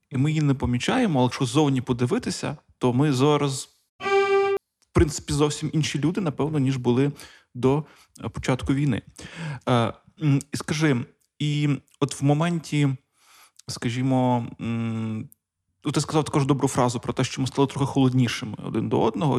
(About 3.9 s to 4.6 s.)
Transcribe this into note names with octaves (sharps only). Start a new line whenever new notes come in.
G4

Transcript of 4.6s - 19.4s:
в принципі, зовсім інші люди, напевно, ніж були до початку війни. Е, скажи, і от в моменті, скажімо, Ти сказав також добру фразу про те, що ми стали трохи холоднішими один до одного,